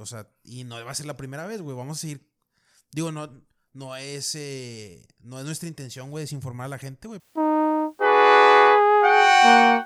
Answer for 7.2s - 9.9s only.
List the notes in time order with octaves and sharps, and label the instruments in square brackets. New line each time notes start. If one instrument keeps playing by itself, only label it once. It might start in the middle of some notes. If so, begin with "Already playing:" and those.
[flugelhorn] D#4
[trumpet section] D4 F#4 B4 [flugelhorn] G#4
[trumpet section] F#4 F#5 G5
[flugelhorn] A#3